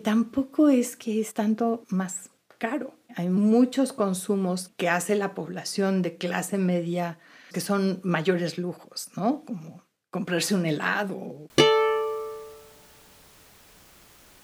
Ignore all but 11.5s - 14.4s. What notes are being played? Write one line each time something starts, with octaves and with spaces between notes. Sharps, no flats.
A4 D5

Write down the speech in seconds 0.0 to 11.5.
tampoco es que es tanto más caro. Hay muchos consumos que hace la población de clase media que son mayores lujos, ¿no? Como comprarse un helado,